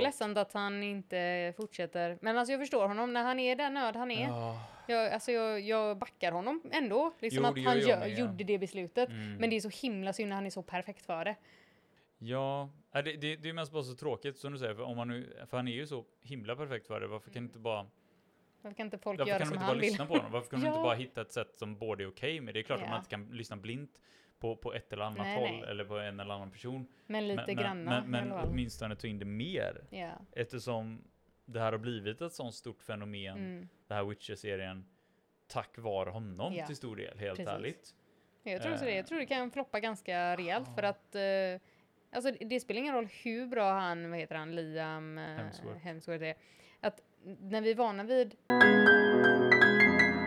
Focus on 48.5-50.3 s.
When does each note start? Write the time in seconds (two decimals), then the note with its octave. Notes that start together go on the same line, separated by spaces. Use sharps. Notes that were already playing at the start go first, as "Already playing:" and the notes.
Already playing: B2 B3 G#6 B6
48.61 G#3 G#6
48.86 G#3 G6
49.11 B2
49.24 G6
49.36 B2
49.52 B6
49.61 G#3 G#6
49.80 C7
49.86 F2
49.99 B6